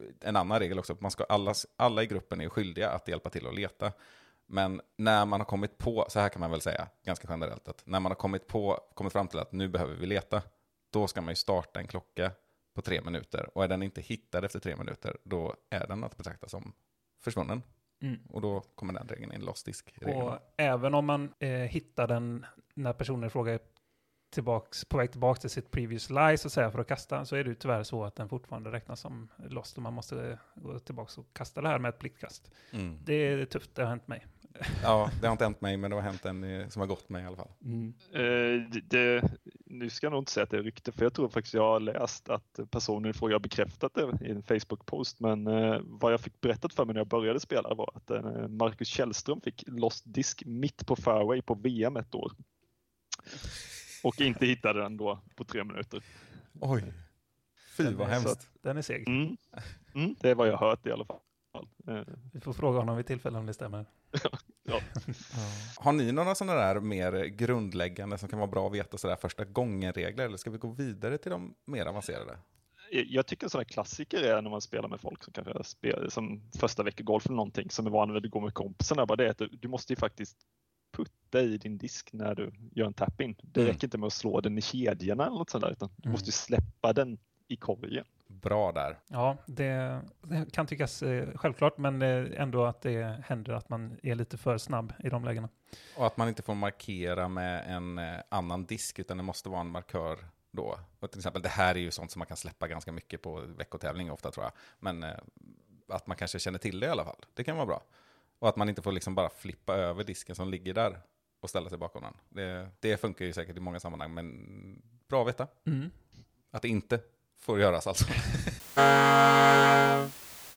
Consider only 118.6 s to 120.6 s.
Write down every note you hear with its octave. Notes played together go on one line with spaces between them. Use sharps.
C#3 A#3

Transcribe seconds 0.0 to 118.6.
en annan regel också, att man ska, alla, alla i gruppen är skyldiga att hjälpa till att leta. Men när man har kommit på, så här kan man väl säga ganska generellt, att när man har kommit, på, kommit fram till att nu behöver vi leta, då ska man ju starta en klocka på tre minuter. Och är den inte hittad efter tre minuter, då är den att betrakta som försvunnen. Mm. Och då kommer den regeln in, lost disk Och även om man eh, hittar den när personen i fråga är tillbaks, på väg tillbaka till sitt previous lie så att säga för att kasta så är det ju tyvärr så att den fortfarande räknas som lost och man måste eh, gå tillbaka och kasta det här med ett pliktkast. Mm. Det är tufft, det har hänt mig. Ja, det har inte hänt mig, men det har hänt en eh, som har gått mig i alla fall. Eh, det, det, nu ska jag nog inte säga att det är rykte, för jag tror faktiskt jag har läst att personen i fråga har bekräftat det i en Facebook-post. Men eh, vad jag fick berättat för mig när jag började spela var att eh, Marcus Källström fick lost disk mitt på fairway på VM ett år. Och inte hittade den då på tre minuter. Oj, fy Den vad hemskt. Den är seg. Mm. Mm, det är vad jag har hört i alla fall. Eh, Vi får fråga honom vid tillfälle om det stämmer. Ja. Har ni några sådana där mer grundläggande som kan vara bra att veta sådär första gången-regler? Eller ska vi gå vidare till de mer avancerade? Jag- tycker sådana klassiker är när man spelar med folk som kanske spelar som första veckogolf eller någonting som är van vid att gå med kompisarna. Bara det att du, du måste ju faktiskt putta i din disk när du gör en tap-in. Det Mm. räcker inte med att slå den i kedjorna eller något sånt där utan du Mm. måste släppa den i korgen. Bra där. Ja, det, det kan tyckas eh, självklart, men eh, ändå att det händer att man är lite för snabb i de lägena. Och att man inte får markera med en eh, annan disk, utan det måste vara en markör då. Och till exempel, det här är ju sånt som man kan släppa ganska mycket på veckotävling ofta tror jag. Men eh, att man kanske känner till det i alla fall, det kan vara bra. Och att man inte får liksom bara flippa över disken som ligger där och ställa sig bakom den. Det, det funkar ju säkert i många sammanhang, men bra att veta. Mm. Att det inte får göras alltså.